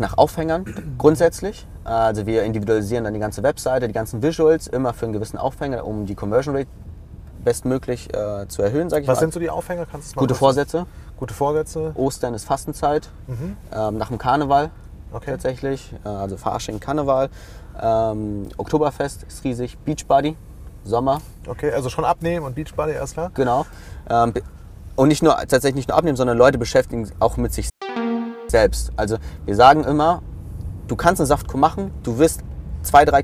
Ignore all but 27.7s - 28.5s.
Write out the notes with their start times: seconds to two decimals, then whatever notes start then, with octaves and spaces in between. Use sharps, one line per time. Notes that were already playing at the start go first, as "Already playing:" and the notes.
27.82 G4
27.89 B3
27.96 A#3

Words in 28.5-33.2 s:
selbst. Also wir sagen immer, du kannst eine Saftkur machen, du wirst zwei, drei